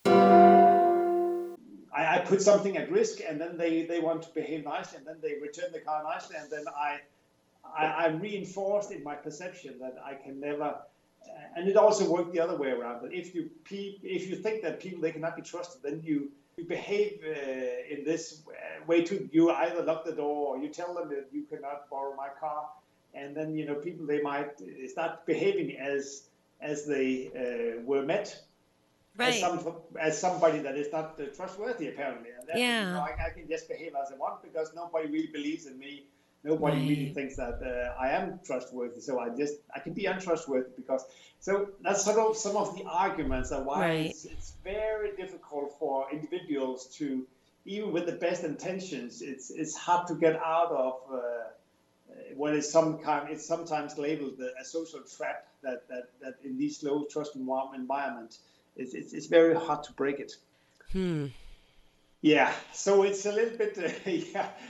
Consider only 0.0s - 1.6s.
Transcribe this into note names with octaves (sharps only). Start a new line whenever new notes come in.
G3 B3 F4
F4
F4